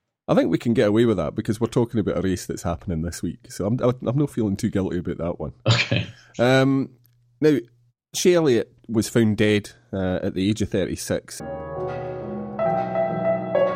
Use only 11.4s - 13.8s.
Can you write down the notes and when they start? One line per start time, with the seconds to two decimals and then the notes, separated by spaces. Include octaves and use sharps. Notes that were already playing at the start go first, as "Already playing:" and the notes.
Already playing: D#2 C#3 C#5
11.76 B2
12.21 C#2
12.59 E5
12.65 B1 G5
12.95 E5
13.10 B1
13.25 E5
13.55 C#5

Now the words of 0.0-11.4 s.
I think we can get away with that because we're talking about a race that's happening this week, so I'm I'm not feeling too guilty about that one. Okay. Um, now, Shay Elliott was found dead uh, at the age of 36.